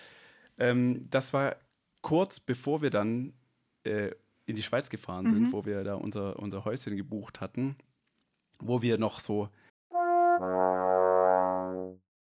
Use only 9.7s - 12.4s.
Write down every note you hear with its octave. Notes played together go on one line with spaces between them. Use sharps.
F4
F#2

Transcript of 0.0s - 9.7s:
Ähm, das war kurz bevor wir dann äh, in die Schweiz gefahren sind, mhm. wo wir da unser, unser Häuschen gebucht hatten, wo wir noch so,